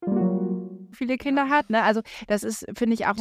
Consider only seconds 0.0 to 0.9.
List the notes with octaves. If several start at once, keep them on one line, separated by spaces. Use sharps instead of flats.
F#3 G3 A#3 F4 F#4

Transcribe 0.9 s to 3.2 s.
viele Kinder hat. Ne? Also das ist, finde ich, auch Total.